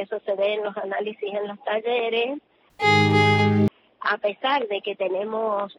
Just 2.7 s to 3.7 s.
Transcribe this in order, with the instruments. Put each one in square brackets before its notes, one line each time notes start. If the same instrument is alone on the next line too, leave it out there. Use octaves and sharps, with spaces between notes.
[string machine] G#2 D#3 G#3 D#4 G4 [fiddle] G#4
[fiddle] G#4